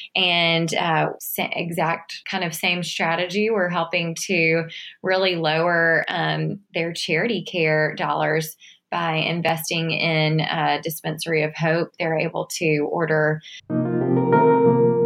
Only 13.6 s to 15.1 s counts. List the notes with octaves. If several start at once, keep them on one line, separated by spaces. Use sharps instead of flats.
C3 F3 A#3 D#4
F4
C3 F3 C4 G4
A#4
D#3 A3 C4 A#4
C3 F3 A#3